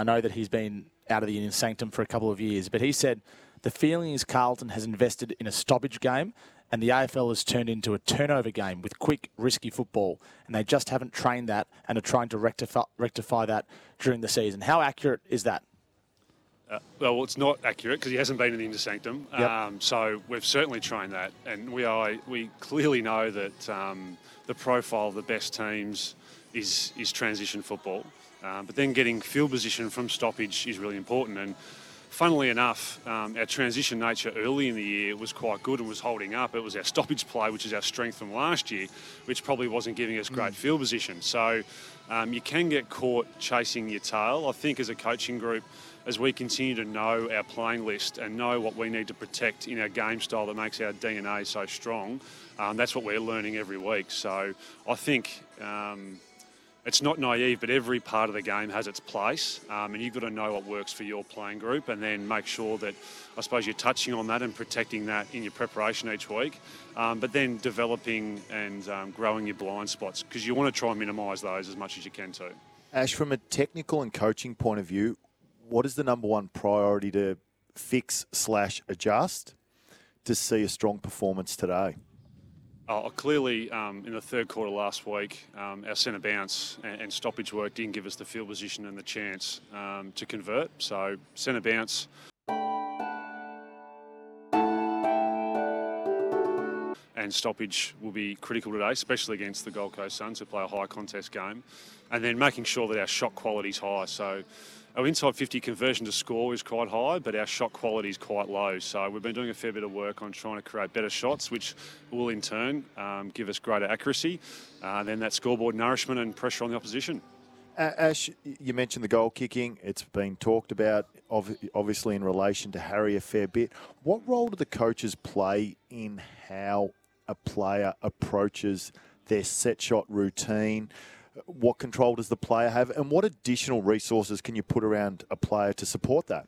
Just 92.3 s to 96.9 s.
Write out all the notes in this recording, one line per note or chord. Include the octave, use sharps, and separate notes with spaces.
A3 D4 G5 B5
F#5 A5
A3 E4 F#5 A5
E5 G5
D5 F#5
G4
G4
F#4 A4
F#4 A4
A3 D4 F#4